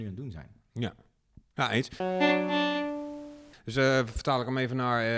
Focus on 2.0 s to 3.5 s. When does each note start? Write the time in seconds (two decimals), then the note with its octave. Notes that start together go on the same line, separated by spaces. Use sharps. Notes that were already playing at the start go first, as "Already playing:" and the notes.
Already playing: F#3
2.20 D4
2.50 D4